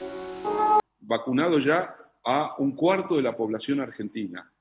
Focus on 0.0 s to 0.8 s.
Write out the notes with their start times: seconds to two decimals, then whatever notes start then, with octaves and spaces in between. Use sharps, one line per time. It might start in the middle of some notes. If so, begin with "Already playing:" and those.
Already playing: F#3 C#4 E4 F#4
0.45 A3 D#4 G#4
0.58 G#4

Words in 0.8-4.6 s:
vacunado ya a un cuarto de la población argentina.